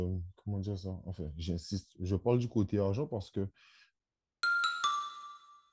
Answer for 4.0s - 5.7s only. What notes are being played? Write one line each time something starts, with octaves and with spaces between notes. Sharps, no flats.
F6
E6
D6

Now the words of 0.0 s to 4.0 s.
comment dire ça? Enfin, j'insiste, je parle du côté argent parce que